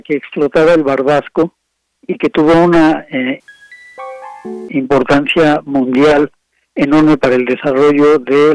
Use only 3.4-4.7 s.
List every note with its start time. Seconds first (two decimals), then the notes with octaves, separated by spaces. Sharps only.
3.48 G#6
3.72 B6
3.98 C5 G5 C#6 D6
4.22 G#5 A5 C6
4.45 A3 F#4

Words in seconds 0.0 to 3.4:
que explotaba el barbasco y que tuvo una eh,